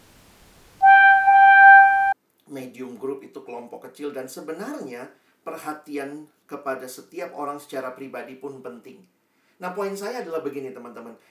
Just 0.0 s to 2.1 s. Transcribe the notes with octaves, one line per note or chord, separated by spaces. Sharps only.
G5
G5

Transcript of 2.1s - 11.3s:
medium group itu kelompok kecil dan sebenarnya perhatian kepada setiap orang secara pribadi pun penting. Nah, poin saya adalah begini, teman-teman,